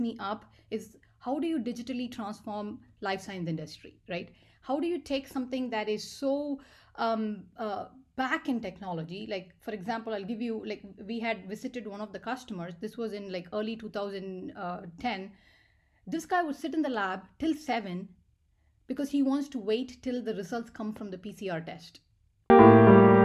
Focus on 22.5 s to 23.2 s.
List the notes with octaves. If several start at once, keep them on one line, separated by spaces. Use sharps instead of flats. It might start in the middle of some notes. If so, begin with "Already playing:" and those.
Already playing: A#3 G4
A2
G3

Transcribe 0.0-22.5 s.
me up is how do you digitally transform life science industry right how do you take something that is so um, uh, back in technology like for example i'll give you like we had visited one of the customers. This was in like early 2010 uh, this guy would sit in the lab till 7 because he wants to wait till the results come from the pcr test